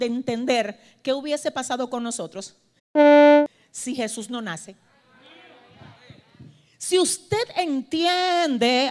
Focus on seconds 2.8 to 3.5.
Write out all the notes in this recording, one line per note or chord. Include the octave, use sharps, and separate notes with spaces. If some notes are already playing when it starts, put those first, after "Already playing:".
D4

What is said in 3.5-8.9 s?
si Jesús no nace. Si usted entiende,